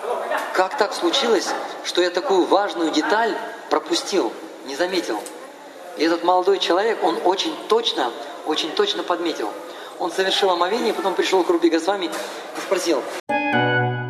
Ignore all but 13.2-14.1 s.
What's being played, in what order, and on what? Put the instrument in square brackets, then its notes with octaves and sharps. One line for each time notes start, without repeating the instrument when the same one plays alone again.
[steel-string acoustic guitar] D4 [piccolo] G#5
[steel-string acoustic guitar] B2 [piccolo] F#5